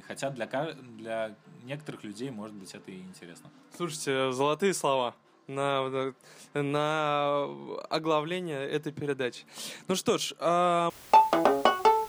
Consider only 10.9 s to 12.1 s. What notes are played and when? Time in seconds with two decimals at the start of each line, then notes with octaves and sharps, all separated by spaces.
11.13 A5
11.33 E3
11.45 C#3
11.65 F#4
11.85 A4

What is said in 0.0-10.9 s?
Хотя для, для некоторых людей, может быть, это и интересно. Слушайте, золотые слова на, на оглавление этой передачи. Ну что ж, а,